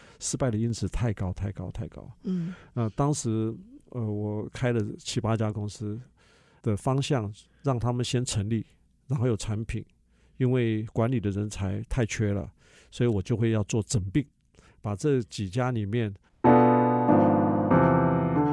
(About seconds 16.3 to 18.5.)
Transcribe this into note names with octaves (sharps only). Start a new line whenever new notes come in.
B2 B3 D4 F4 A4
G#1 G#2 F3 B3 D4
E2 C3 F3
D3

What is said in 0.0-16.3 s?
失败的因子太高、太高、太高。嗯，呃，当时。呃，我开了七八家公司的方向，让他们先成立，然后有产品，因为管理的人才太缺了，所以我就会要做整并，把这几家里面